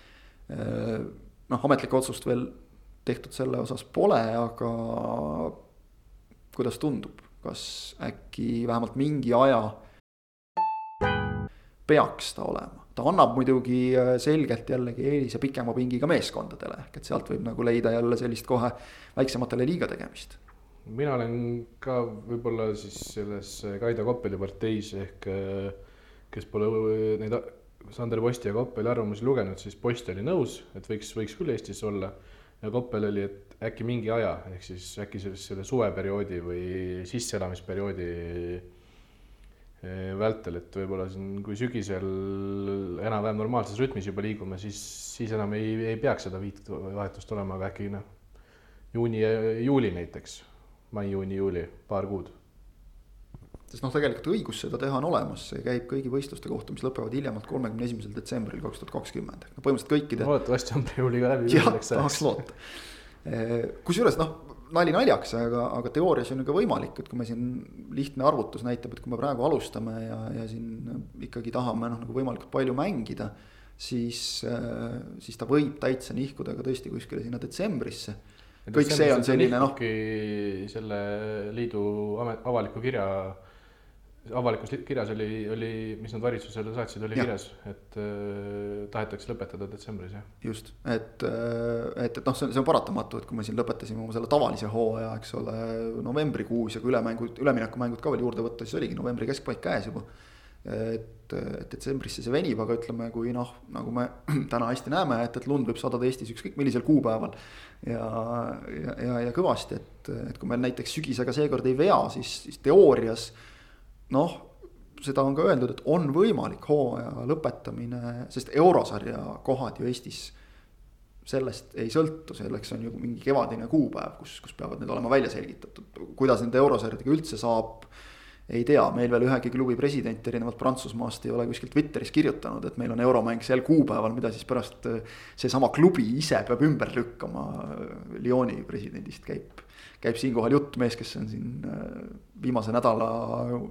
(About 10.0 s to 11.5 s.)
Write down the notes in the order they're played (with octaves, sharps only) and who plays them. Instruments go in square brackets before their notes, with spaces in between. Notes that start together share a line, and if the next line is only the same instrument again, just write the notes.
[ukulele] A5
[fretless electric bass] D2 G2 A#2 [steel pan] G#4 B4 G5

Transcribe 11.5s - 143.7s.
peaks ta olema. ta annab muidugi äh, selgelt jällegi eelise pikema pingiga meeskondadele, ehk et sealt võib nagu leida jälle sellist kohe väiksematele liiga tegemist. Mina olen ka võib-olla siis selles Kaido Koppeli parteis ehk äh, kes pole neid Sander Posti ja Koppeli arvamusi lugenud, siis Post oli nõus, et võiks, võiks küll Eestis olla. ja Koppel oli, et äkki mingi aja, ehk siis äkki selles, selle suveperioodi või sisseelamisperioodi Eh, vältel, et võib-olla siin, kui sügisel enam-vähem normaalses rütmis juba liigume, siis, siis enam ei, ei peaks seda viit vahetust olema, aga äkki noh, juuni, juuli näiteks, mai, juuni, juuli, paar kuud. sest noh, tegelikult õigus seda teha on olemas, see käib kõigi võistluste kohta, mis lõpevad hiljemalt kolmekümne esimesel detsembril kaks tuhat kakskümmend, no põhimõtteliselt kõikide. loodetavasti on ka läbi. jah, tahaks loota. Kusjuures noh nali naljaks, aga, aga teoorias on ju ka võimalik, et kui me siin lihtne arvutus näitab, et kui me praegu alustame ja, ja siin ikkagi tahame noh, nagu võimalikult palju mängida. siis, siis ta võib täitsa nihkuda ka tõesti kuskile sinna detsembrisse. Kõik see on selline noh. selle liidu avaliku kirja avalikus kirjas oli, oli, mis nad valitsusele saatsid, oli ja. kirjas, et äh, tahetakse lõpetada detsembris, jah. just, et, äh, et, et noh, see on, see on paratamatu, et kui me siin lõpetasime oma selle tavalise hooaja, eks ole, novembrikuus ja kui ülemängud, üleminekumängud ka veel juurde võtta, siis oligi novembri keskpaik käes juba. Et, et detsembrisse see venib, aga ütleme, kui noh, nagu me täna hästi näeme, et, et lund võib sadada Eestis ükskõik millisel kuupäeval. ja, ja, ja, ja kõvasti, et, et kui meil näiteks sügisega seekord ei vea, siis, siis teoorias noh, seda on ka öeldud, et on võimalik hooaja lõpetamine, sest eurosarja kohad ju Eestis sellest ei sõltu, selleks on ju mingi kevadine kuupäev, kus, kus peavad need olema välja selgitatud, kuidas nende eurosarjadega üldse saab. Ei tea, meil veel ühegi klubi president erinevalt Prantsusmaast ei ole kuskil Twitteris kirjutanud, et meil on euromäng sel kuupäeval, mida siis pärast äh, seesama klubi ise peab ümber lükkama. Lyoni presidendist käib, käib siinkohal jutt, mees, kes on siin äh, viimase nädala